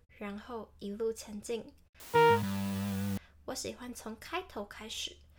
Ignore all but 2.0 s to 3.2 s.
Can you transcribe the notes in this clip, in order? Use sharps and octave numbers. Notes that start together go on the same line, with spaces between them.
D#3 A#4
G#2
G2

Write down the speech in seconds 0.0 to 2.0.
然后一路前进。